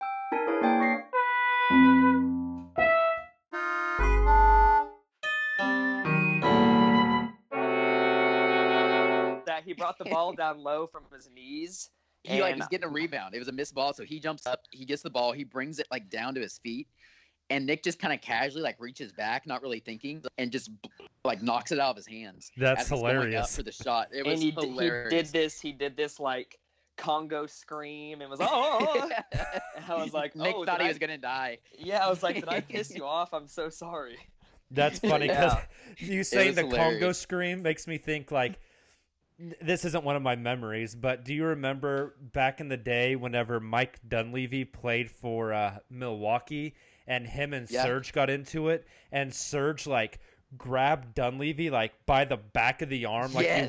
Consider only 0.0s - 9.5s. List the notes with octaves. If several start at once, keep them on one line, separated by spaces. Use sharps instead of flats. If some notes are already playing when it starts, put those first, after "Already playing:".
G5 E6
D4 D#4 A#4 G#5
E4 G#4 B4 C#5 F5
A#3 D4 D5 F5 G5
C#5 C#6 A#6 C7
B4
F2
E5 F5
D#4 F4
G1 G#4 B4 C6
D4
D#5 A6
G3 C4
D#3 F#3 D#7
E1 E2 A2 G3 A#3 B5
C3 A3 C#4 F#4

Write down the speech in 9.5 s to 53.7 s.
down. He brought the ball down low from his knees. He like and- was getting a rebound. It was a missed ball, so he jumps up, he gets the ball, he brings it like down to his feet, and Nick just kind of casually like reaches back, not really thinking, and just like knocks it out of his hands. That's as he's going up hilarious. for the shot. It was and he, d- he did this. He did this like Congo scream and was oh. oh, oh. And I was like, Nick oh, thought he I- was gonna die. Yeah, I was like, did I piss you off? I'm so sorry. That's funny because Yeah. you saying was the Congo scream makes me think like this isn't one of my memories, but do you remember back in the day whenever Mike Dunleavy played for uh, Milwaukee and him and Yeah. Serge got into it and Serge like grabbed Dunleavy like by the back of the arm like Yes.